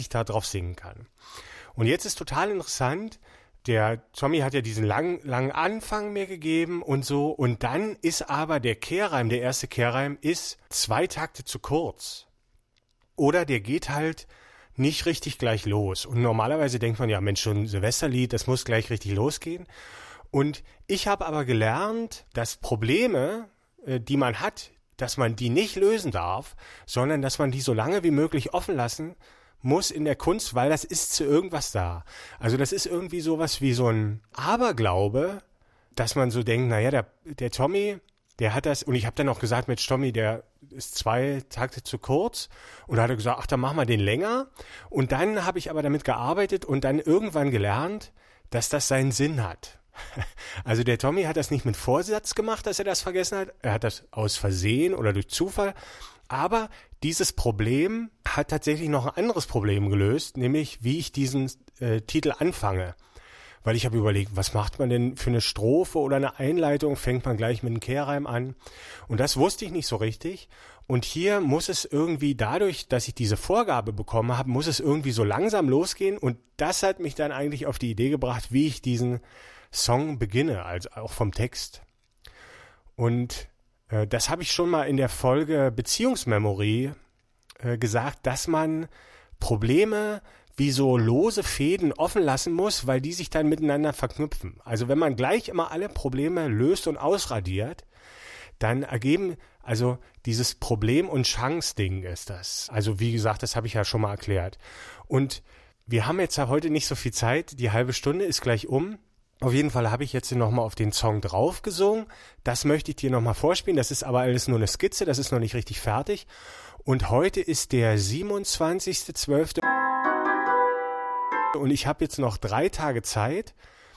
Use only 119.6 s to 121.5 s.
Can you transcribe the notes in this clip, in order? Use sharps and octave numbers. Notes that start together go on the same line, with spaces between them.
C4 E4
D#4 F#4
E4 G4
G4 B4
A4 C5